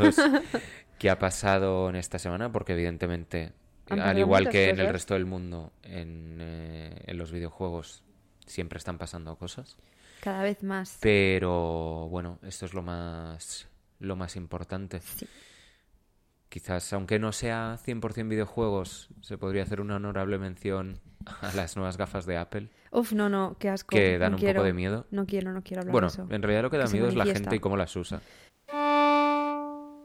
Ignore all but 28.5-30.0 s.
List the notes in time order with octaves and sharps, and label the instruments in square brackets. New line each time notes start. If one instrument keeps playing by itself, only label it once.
[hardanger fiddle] D4